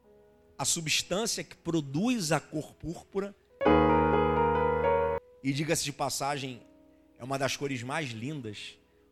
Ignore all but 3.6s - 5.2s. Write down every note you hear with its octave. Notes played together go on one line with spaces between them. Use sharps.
C#5
D#2 D#3 A#3 G#4 B4
A#4
G#4 B4
A#4
B4
A#4
A#4 C#5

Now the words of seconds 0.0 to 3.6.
a substância que produz a cor púrpura,